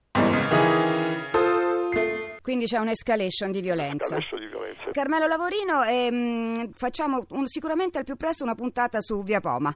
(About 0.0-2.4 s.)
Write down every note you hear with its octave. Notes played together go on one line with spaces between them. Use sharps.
G#1 E2 G#2 E3 G3 C4
C#3
D#3 E3 G#4
F4 A4 C5 D#6
A3 C7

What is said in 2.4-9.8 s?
Quindi c'è un'escalation di violenza. Un'escalation di violenza. Carmelo Lavorino, ehm, facciamo un, sicuramente al più presto una puntata su Via Poma.